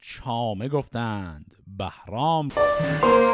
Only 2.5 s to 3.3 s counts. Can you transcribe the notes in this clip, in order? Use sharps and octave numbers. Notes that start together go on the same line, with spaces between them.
D5
D#3 C#4
A#3 C5 F5 A#5 C6